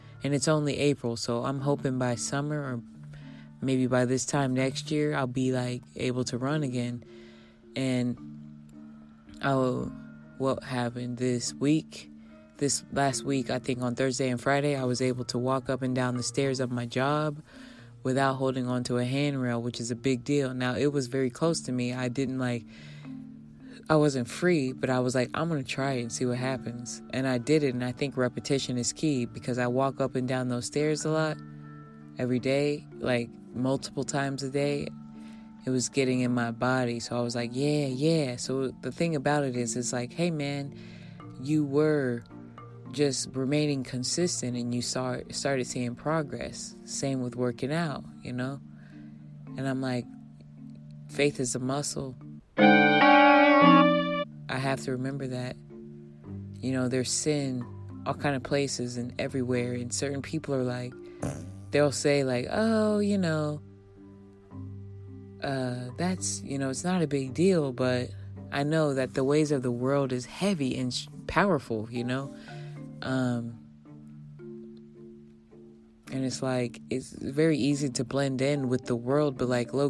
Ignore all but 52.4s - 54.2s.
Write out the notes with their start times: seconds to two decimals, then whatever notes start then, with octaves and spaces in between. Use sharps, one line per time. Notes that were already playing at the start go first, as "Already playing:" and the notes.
52.58 D3 G#3 D#4 C5 F#5 G5
53.01 C#4 D4
53.62 F3 C4 D#4 D5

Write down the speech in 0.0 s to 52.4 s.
and it's only April, so I'm hoping by summer or maybe by this time next year, I'll be like able to run again. And I'll, what happened this week? This last week, I think on Thursday and Friday, I was able to walk up and down the stairs of my job without holding onto a handrail, which is a big deal. Now, it was very close to me. I didn't like, I wasn't free, but I was like, I'm going to try it and see what happens. And I did it. And I think repetition is key because I walk up and down those stairs a lot every day, like multiple times a day. It was getting in my body. So I was like, yeah, yeah. So the thing about it is, it's like, hey, man, you were just remaining consistent and you start started seeing progress. Same with working out, you know? And I'm like, faith is a muscle.